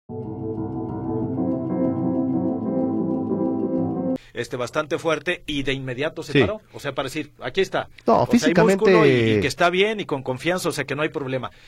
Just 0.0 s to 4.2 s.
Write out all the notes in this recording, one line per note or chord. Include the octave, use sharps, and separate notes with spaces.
B2 A3
C2
B2 A3
C2
B2 A3
C2
B2 A3
C3
F#3 C4 E4
C3
F#3 C4 E4
C3
F#3 C4 E4
C3
F#3 C4 E4
A2
E3 G3 C4
A2
E3 G3 C4
A2
E3 G3 C4
A2
E3 G3 C4
A1
F#3 C4